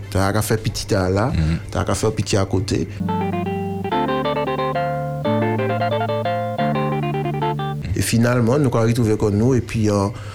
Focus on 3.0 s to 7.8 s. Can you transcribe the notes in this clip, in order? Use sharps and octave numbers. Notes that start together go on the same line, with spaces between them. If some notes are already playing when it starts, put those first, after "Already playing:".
Already playing: G2 F3 A3 D4
A4
G4
F4
G4
G4
D2 D3 A3 C4 F4 A4
G4 C5
A4 D5
A4 D5
G4 C5
G4 C5
C5 F5
A2 A3 D4 A4 D5
F4 A4
G4 C5
C5 F5
C5 F5
A4 D5
F5
A4 D5
C5 F5
D2 D3 A3 C5 F5
G4 C5
G4
F4
G4
F4
G4
F4 A4
G4